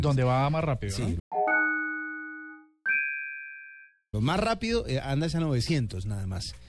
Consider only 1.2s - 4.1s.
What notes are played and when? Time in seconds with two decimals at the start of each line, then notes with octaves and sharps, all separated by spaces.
1.32 G#4 D#5 F#5 A5
1.47 D#4 G#5 D#6 F#6 C#7
2.86 G6 G#6 D7 D#7